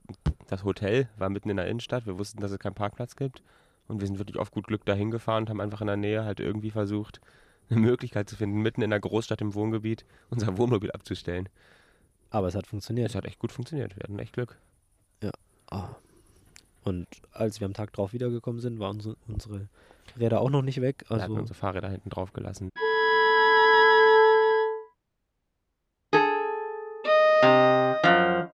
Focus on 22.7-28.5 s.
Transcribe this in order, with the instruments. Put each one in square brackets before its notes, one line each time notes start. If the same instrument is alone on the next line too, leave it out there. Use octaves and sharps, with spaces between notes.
[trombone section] A4 [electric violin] B5 G#6
[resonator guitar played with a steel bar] G#4 A4
[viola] D#5
[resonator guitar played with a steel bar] C3
F#2 F3